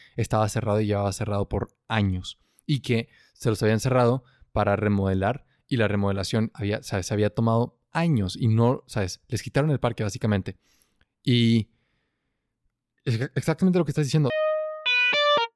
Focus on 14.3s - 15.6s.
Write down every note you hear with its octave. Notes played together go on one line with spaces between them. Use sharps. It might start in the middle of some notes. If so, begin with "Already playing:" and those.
Already playing: D#5
B4
D5
A#4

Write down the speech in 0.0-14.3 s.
estaba cerrado y llevaba cerrado por años. Y que se los habían cerrado para remodelar y la remodelación había, ¿sabes? se había tomado años y no, ¿sabes? Les quitaron el parque básicamente. Y es exactamente lo que estás diciendo.